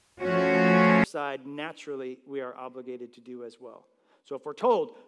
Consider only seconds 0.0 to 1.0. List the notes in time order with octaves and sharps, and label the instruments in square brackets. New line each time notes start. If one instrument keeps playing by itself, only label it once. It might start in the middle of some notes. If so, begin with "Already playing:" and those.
[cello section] F3 A3 C#4 F#4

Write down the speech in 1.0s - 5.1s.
side, naturally, we are obligated to do as well. So if we're told,